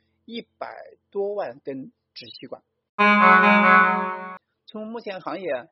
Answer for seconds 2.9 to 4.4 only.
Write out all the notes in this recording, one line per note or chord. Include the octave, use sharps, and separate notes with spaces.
G#3
F#3
G#3
F#3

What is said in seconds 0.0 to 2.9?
一百多万根纸吸管。